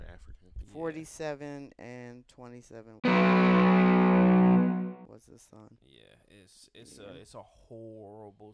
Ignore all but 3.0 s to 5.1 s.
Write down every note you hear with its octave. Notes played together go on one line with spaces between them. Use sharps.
F#3 B3